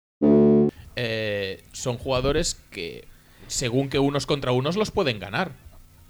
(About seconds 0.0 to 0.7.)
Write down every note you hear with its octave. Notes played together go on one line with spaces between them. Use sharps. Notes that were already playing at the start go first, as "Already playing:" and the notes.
D2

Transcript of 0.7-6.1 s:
eh, son jugadores que, según que unos contra unos, los pueden ganar.